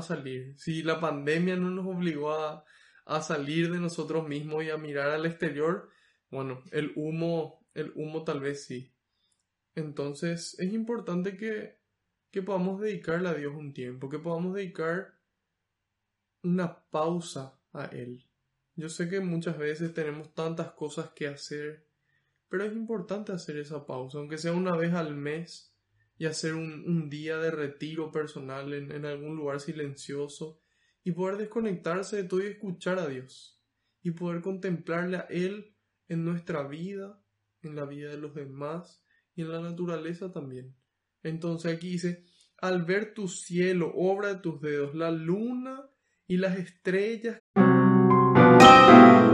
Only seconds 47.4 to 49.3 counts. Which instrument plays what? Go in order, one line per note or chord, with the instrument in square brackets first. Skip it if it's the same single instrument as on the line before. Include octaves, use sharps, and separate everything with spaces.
[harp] C3 F#3 G3
[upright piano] C6
[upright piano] B2 F3 B3 [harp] D4 C5 D5
[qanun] C4 D#5 [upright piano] G5 G7
[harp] G#2 B2 A3 [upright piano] E4 G4 F5